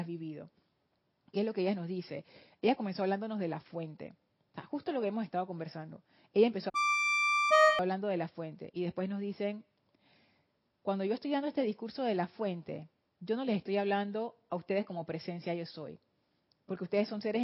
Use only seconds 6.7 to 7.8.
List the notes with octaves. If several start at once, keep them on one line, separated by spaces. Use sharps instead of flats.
D6
D#5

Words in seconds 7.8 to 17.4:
hablando de la fuente y después nos dicen, cuando yo estoy dando este discurso de la fuente, yo no les estoy hablando a ustedes como presencia yo soy, porque ustedes son seres